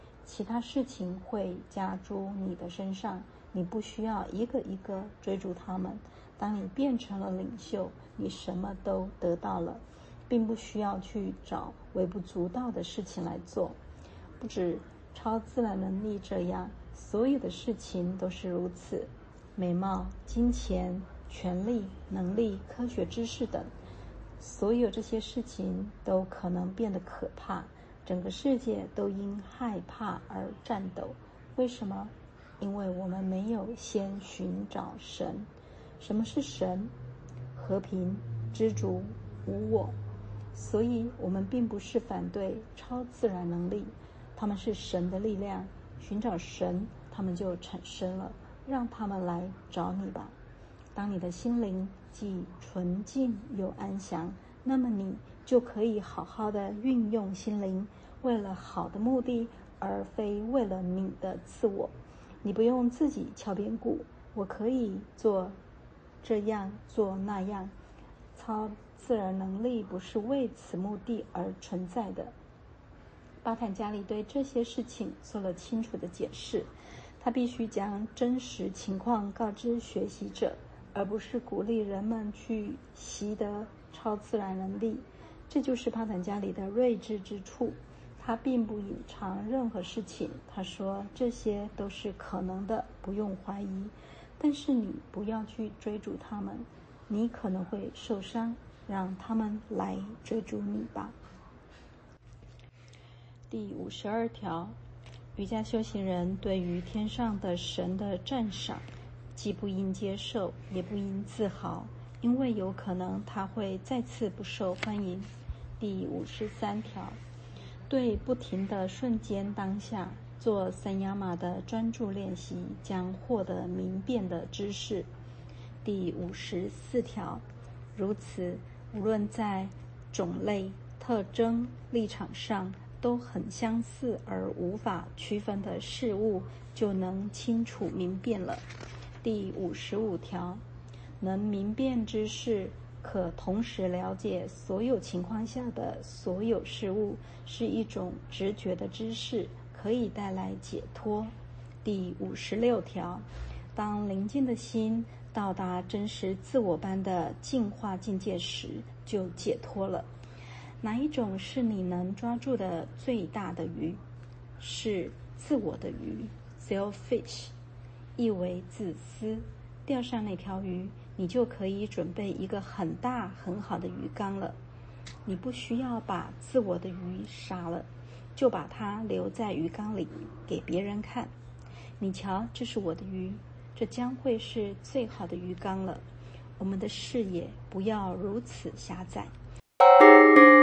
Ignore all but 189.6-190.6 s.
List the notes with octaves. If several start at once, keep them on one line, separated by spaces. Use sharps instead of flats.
C5 C#5 F#5 G5 A#5 E6
D#4 G4 G#4 D6 A#6 C7
D4 C5 D6 A#6 C7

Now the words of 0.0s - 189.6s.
其他事情会加诸你的身上。你不需要一个一个追逐他们。当你变成了领袖，你什么都得到了。并不需要去找微不足道的事情来做，不止超自然能力这样，所有的事情都是如此。美貌、金钱、权力、能力、科学知识等，所有这些事情都可能变得可怕，整个世界都因害怕而颤抖。为什么？因为我们没有先寻找神。什么是神？和平、知足、无我。所以，我们并不是反对超自然能力，他们是神的力量。寻找神，他们就产生了。让他们来找你吧。当你的心灵既纯净又安详，那么你就可以好好的运用心灵，为了好的目的，而非为了你的自我。你不用自己敲边鼓，我可以做这样做那样。操自然能力不是为此目的而存在的。巴坦加里对这些事情做了清楚的解释。他必须将真实情况告知学习者，而不是鼓励人们去习得超自然能力。这就是巴坦加里的睿智之处。他并不隐藏任何事情。他说这些都是可能的，不用怀疑。但是你不要去追逐他们，你可能会受伤。让他们来追逐你吧。第五十二条。瑜伽修行人对于天上的神的赞赏，既不应接受，也不应自豪，因为有可能他会再次不受欢迎。第五十三条，对不停的瞬间当下做三亚马的专注练习，将获得明辨的知识。第五十四条，如此，无论在种类、特征、立场上。都很相似而无法区分的事物，就能清楚明辨了。第五十五条，能明辨之事，可同时了解所有情况下的所有事物，是一种直觉的知识，可以带来解脱。第五十六条，当宁静的心到达真实自我般的净化境界时，就解脱了。哪一种是你能抓住的最大的鱼？是自我的鱼，selfish，意为自私。钓上那条鱼，你就可以准备一个很大很好的鱼缸了。你不需要把自我的鱼杀了，就把它留在鱼缸里给别人看。你瞧，这是我的鱼，这将会是最好的鱼缸了。我们的视野不要如此狭窄。